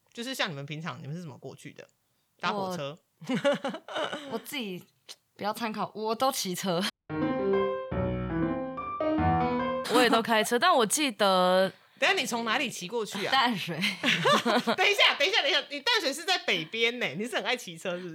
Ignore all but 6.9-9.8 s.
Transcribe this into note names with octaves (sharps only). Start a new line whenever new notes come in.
D#3
C4
G3
C5
B1
E3
C4
D6
D#4
E2
B3
C5